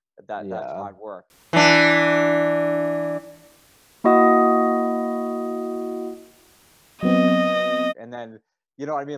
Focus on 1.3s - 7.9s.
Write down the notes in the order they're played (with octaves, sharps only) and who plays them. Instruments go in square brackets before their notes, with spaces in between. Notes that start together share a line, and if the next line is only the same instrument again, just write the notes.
[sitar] E3 D4
[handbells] A#3 E4 F#4 D#5 F#5 D#6
[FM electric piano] F#3 B3 C4 [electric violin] D#5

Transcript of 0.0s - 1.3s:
that yeah. that's hard work.